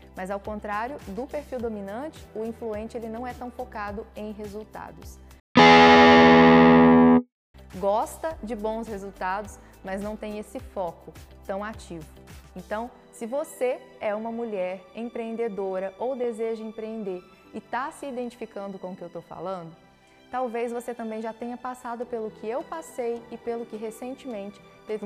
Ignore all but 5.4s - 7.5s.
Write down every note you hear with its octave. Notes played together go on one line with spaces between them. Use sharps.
B3 G#4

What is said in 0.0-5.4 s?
Mas ao contrário do perfil dominante, o influente ele não é tão focado em resultados.